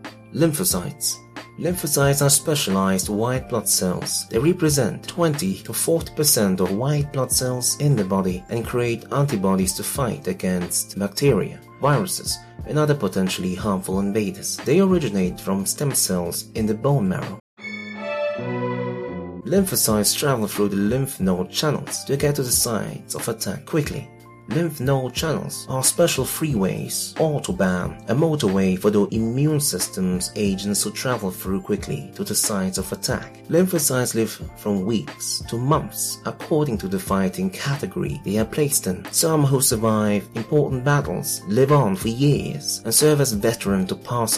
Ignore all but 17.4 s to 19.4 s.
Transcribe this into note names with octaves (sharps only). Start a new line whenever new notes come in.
G#2 A6 C#7
D5 E5 A5
B2 F#3 B4
F2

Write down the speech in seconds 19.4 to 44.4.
Lymphocytes travel through the lymph node channels to get to the sites of attack quickly. Lymph node channels are special freeways, autobahn, a motorway for the immune system's agents to travel through quickly to the sites of attack. Lymphocytes live from weeks to months according to the fighting category they are placed in. Some who survive important battles live on for years and serve as veterans to pass